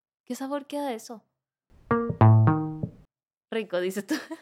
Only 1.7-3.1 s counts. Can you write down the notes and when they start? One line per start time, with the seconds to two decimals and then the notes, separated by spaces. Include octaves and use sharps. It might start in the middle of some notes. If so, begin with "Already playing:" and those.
1.91 A#3
2.21 A2
2.47 D#3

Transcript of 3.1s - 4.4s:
Rico, dices tú.